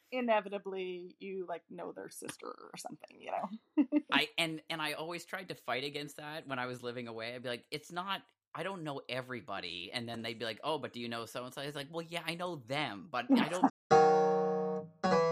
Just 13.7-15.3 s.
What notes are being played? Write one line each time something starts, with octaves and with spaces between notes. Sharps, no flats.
D#3 F#3
F#3
E3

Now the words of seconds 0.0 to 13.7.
inevitably you like know their sister or something, you know. I and and I always tried to fight against that when I was living away. I'd be like, it's not I don't know everybody. And then they'd be like, oh, but do you know so and so? I was like, well, yeah, I know them, but I don't